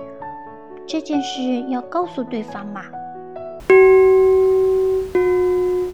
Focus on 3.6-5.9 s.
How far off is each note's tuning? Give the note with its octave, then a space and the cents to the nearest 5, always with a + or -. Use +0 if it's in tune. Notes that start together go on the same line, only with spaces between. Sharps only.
F#4 +40
F#4 -35